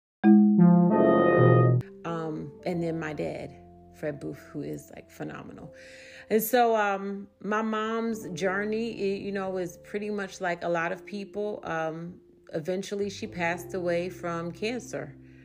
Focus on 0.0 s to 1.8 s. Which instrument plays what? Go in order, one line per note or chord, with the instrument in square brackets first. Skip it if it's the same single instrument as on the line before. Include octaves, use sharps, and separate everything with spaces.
[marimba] G#3 E4
[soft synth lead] F3
[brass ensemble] F#1 F3 D#5 [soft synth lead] A3
[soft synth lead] B2 [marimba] E3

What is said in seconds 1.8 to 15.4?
Um, and then my dad, Fred Booth, who is like phenomenal. And so um, my mom's journey, it, you know, is pretty much like a lot of people. Um, eventually, she passed away from cancer,